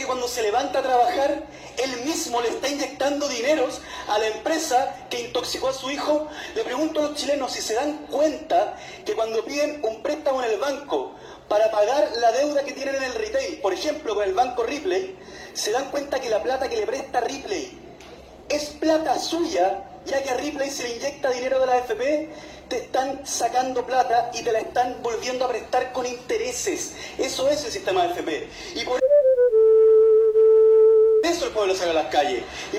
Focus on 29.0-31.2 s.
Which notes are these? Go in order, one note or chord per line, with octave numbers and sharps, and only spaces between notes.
C5
D5
C5
B4
A4
A4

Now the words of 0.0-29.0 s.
cuando se levanta a trabajar, él mismo le está inyectando dineros a la empresa que intoxicó a su hijo. Le pregunto a los chilenos si se dan cuenta que cuando piden un préstamo en el banco para pagar la deuda que tienen en el retail, por ejemplo con el banco Ripley, se dan cuenta que la plata que le presta Ripley es plata suya, ya que a Ripley se le inyecta dinero de la AFP te están sacando plata y te la están volviendo a prestar con intereses. Eso es el sistema de FP. Y por